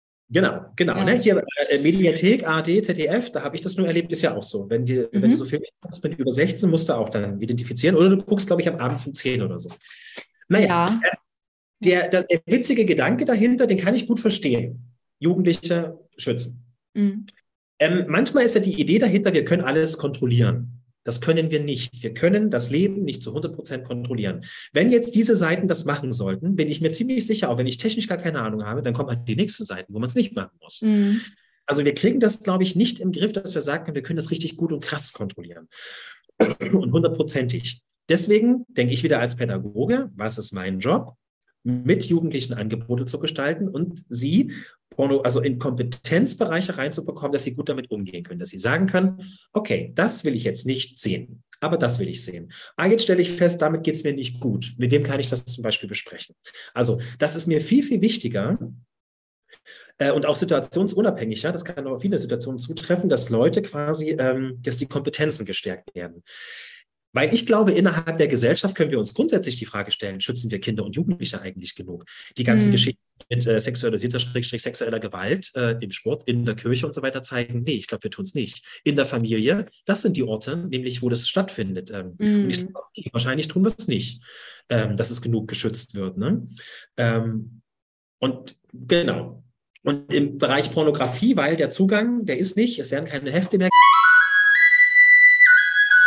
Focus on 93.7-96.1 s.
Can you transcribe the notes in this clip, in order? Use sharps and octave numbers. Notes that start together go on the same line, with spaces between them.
B5
C#6
E6
F#6
G#6
B6
B6
F#6
G#6
F#6